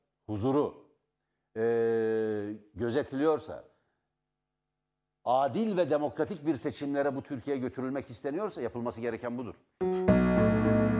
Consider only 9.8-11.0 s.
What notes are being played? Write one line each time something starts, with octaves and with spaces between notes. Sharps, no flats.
F#3
B1
A2
A2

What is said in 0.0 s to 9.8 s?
huzuru e, gözetiliyorsa, adil ve demokratik bir seçimlere bu Türkiye götürülmek isteniyorsa yapılması gereken budur.